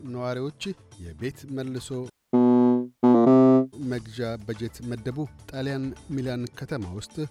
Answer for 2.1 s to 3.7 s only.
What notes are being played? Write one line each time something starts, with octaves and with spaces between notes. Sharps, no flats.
B2
B2
A#2
C3